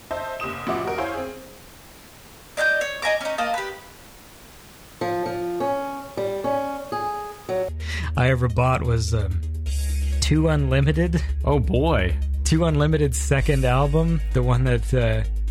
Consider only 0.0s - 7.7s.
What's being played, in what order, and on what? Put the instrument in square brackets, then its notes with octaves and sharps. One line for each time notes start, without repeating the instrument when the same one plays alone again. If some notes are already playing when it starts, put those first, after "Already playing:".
[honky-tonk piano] C5 D#5 E5 A5
F#1 C3 D#6 E7
A1 F3 F#4 E5 D6
F#4 A#4
E4 C5 C#5 F5 G#5
C4 G#4
[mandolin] D5 D#5 F#6 G6
C#5
D#5 G#5 A#5 D6
C#4 D#4
A#3 D#5 A5
G4 B4
[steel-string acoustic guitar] F3
F3
C#4
G3
C#4
G#4
F#3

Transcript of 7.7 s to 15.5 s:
i ever bought was um, two unlimited Oh boy. two unlimited second album the one that uh,